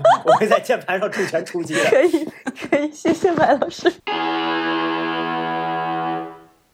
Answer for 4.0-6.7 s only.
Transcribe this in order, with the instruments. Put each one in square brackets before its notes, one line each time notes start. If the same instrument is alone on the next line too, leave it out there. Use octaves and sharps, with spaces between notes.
[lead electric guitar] E3 G#4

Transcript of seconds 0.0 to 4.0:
我会在键盘上重拳出击的。可以，可以，谢谢白老师。